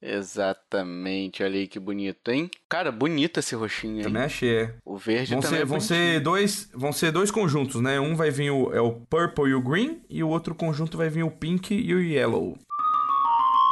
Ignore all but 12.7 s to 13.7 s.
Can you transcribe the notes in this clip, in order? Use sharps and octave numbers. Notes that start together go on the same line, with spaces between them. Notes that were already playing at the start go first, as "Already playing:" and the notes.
Already playing: D6
D#6
D6
C#6
A#5
C6
C#6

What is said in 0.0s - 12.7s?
Exatamente, olha aí que bonito, hein? Cara, bonito esse roxinho, hein? Também achei, é. O verde Vão também ser, é vão, ser dois, vão ser dois conjuntos, né? Um vai vir o, é o purple e o green, e o outro conjunto vai vir o pink e o yellow.